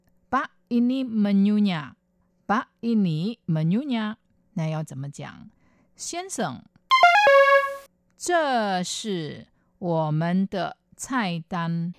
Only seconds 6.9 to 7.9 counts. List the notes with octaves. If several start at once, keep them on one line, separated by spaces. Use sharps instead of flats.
C6
F5
G#5
C#5